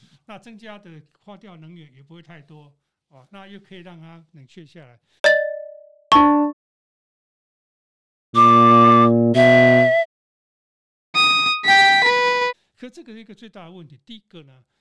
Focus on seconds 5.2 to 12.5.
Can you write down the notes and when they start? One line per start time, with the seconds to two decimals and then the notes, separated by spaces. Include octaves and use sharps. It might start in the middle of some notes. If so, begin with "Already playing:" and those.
5.24 D5 D#5 A6
6.12 D4 A5 C#6
8.36 A#2 D6
9.35 B2 E5
11.16 D#6
11.65 G5 B6
12.04 B4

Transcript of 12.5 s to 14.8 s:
可这个是一个最大的问题，第一个呢，